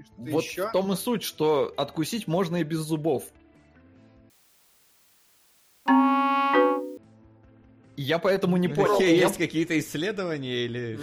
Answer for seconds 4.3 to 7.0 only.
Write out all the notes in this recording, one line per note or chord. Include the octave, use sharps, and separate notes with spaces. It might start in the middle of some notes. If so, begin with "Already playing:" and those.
C4 C#4 A#5
D4 F#4 B4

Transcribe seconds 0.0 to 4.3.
что-то вот еще. Вот в том и суть, что откусить можно и без зубов.